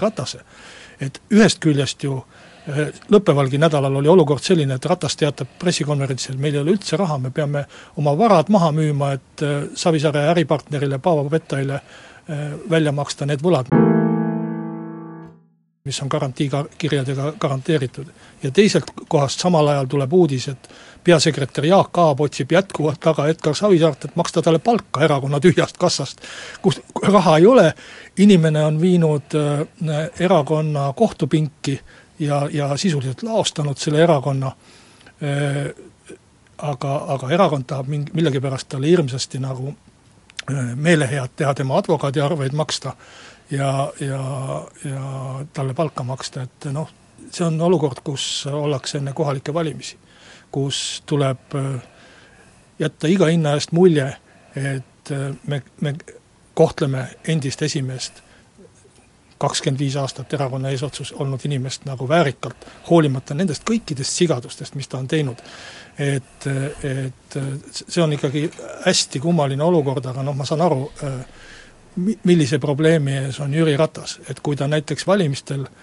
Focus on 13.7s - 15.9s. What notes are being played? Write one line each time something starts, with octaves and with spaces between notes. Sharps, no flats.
E3 G3 A3 A#3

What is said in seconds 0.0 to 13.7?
Ratase et ühest küljest ju eh, lõppevalgi nädalal oli olukord selline, et Ratas teatab pressikonverentsil, meil ei ole üldse raha, me peame oma varad maha müüma, et eh, Savisaare äripartnerile Paavo Petaile eh, välja maksta need võlad,